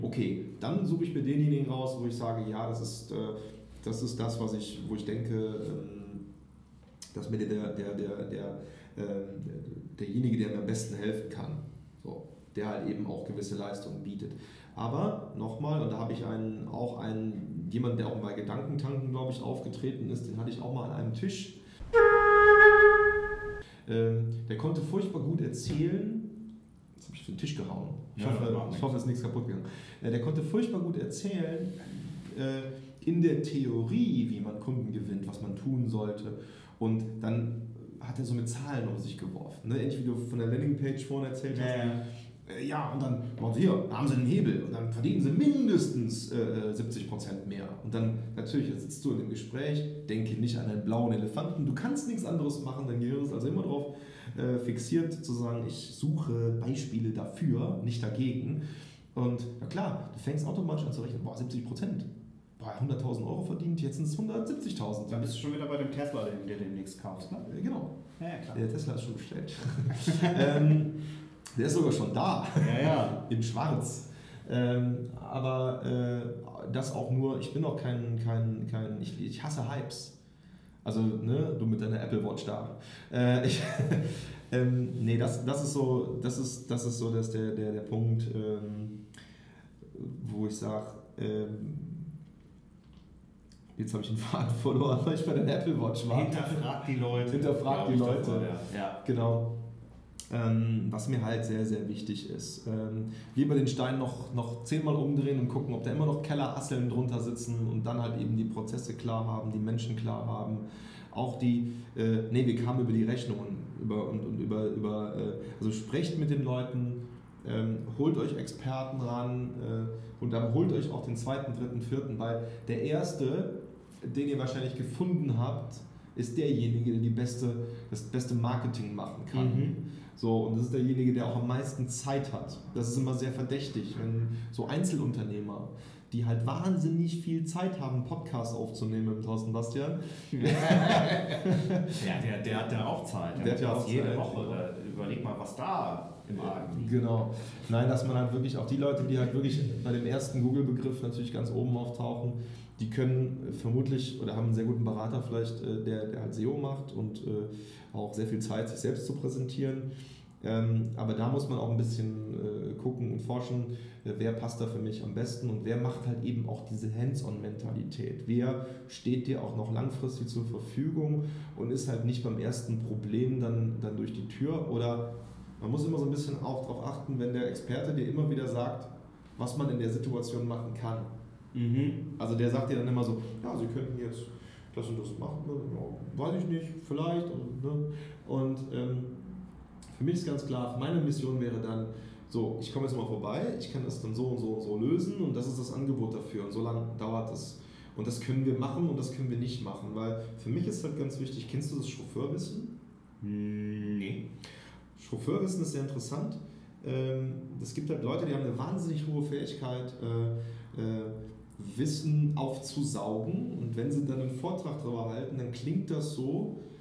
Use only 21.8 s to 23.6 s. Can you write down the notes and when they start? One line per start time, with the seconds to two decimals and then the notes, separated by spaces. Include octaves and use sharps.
21.93 A#4
21.98 G#4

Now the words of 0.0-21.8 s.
Okay, dann suche ich mir denjenigen raus, wo ich sage, ja, das ist, äh, das, ist das, was ich, wo ich denke, ähm, dass mir der, der, der, der, äh, derjenige, der mir am besten helfen kann. So, der halt eben auch gewisse Leistungen bietet. Aber nochmal, und da habe ich einen, auch einen, jemanden, der auch bei Gedankentanken, glaube ich, aufgetreten ist, den hatte ich auch mal an einem Tisch.